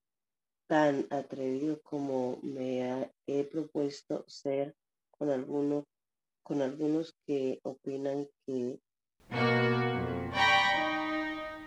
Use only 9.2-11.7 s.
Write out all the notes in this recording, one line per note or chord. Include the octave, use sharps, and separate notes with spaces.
B2 A#3 F#4
F2
D5 G5 A#5 B5 C#6 A#6
D#4